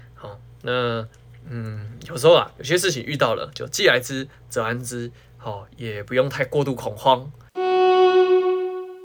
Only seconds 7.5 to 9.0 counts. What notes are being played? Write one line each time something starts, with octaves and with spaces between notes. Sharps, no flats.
F#4